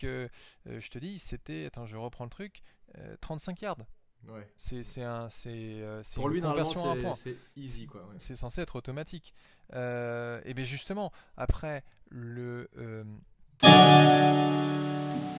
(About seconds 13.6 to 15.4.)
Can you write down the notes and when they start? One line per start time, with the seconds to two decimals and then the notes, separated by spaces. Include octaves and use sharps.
13.63 D3 F#3 G#4 D5 D#5 G#5